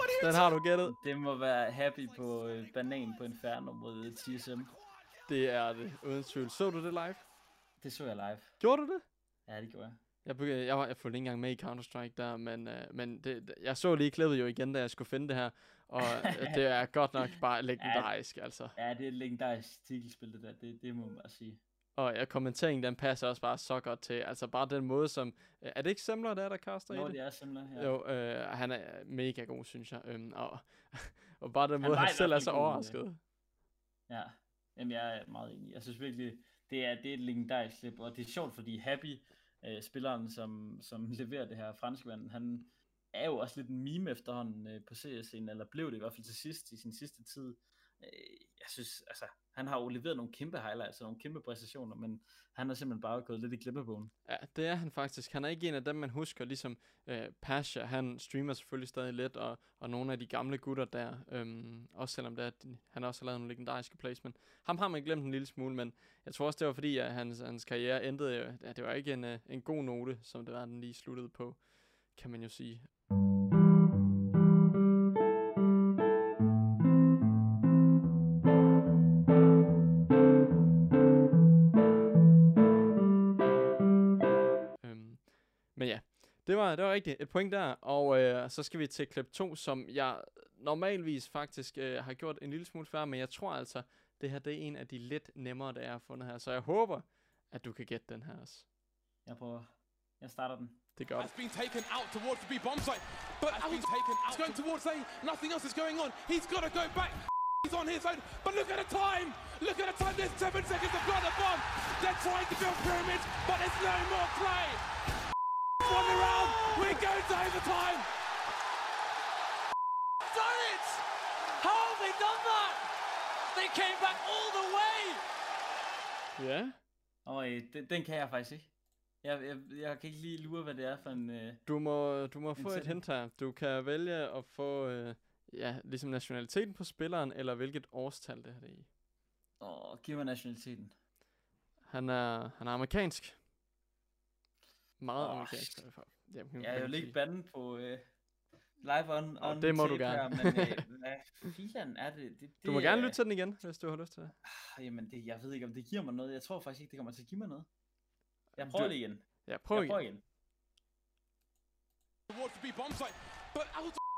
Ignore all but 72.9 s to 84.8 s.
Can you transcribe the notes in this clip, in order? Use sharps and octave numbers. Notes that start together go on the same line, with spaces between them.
G2
E3 G3
G2
E3 G3
G3
E4 A4
G3
E4 A4
A2
E3 C4
A2
E3 C4
E2
E3 C4 A4 D5
E2
E3 C4 A4 D5
E2
D3 C4 A4 C5
E2
D3 C4 A4 C5
E3
A3 E4 A4 D5
E3
A3 E4 A4 D5
G3
E4 G4 C5 E5
G3
E4 G4 C5 E5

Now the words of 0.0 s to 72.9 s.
Den har du gættet. Det må være happy på øh, banan på Inferno mod TSM. Det er det, uden tvivl. Så du det live? Det så jeg live. Gjorde du det? Ja, det gjorde jeg. Jeg, begyndte, jeg, var, jeg fulgte ikke engang med i Counter-Strike der, men, uh, men det, jeg så lige klippet jo igen, da jeg skulle finde det her, og det er godt nok bare legendarisk, ja, altså. Ja, det er et legendarisk titelspil, det der, det, det må man bare sige. Og ja, kommenteringen, den passer også bare så godt til, altså bare den måde, som, er det ikke Semler, der er, der kaster Nå, i det? det er Semler, ja. Jo, øh, han er mega god, synes jeg, øhm, og, og bare den måde, han, han selv er så overrasket. Ja. Jamen, jeg er meget enig. Jeg synes virkelig, det er, det er et legendarisk klip, og det er sjovt, fordi Happy, øh, spilleren, som, som leverer det her franskmand, han er jo også lidt en meme efterhånden øh, på scenen eller blev det i hvert fald til sidst, i sin sidste tid. Øh, jeg synes, altså, han har jo leveret nogle kæmpe highlights og nogle kæmpe præstationer, men han har simpelthen bare gået lidt i glemmebogen. Ja, det er han faktisk. Han er ikke en af dem, man husker, ligesom øh, Pasha, han streamer selvfølgelig stadig lidt, og, og nogle af de gamle gutter der, øhm, også selvom det er, de, han også har lavet nogle legendariske plays, men ham har man glemt en lille smule, men jeg tror også, det var fordi, at hans, hans karriere endte, øh, ja, det var ikke en, øh, en god note, som det var, den lige sluttede på, kan man jo sige.